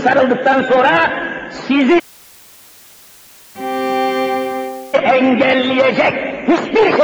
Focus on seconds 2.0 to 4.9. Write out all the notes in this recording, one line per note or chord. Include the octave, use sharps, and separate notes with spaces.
C4 G4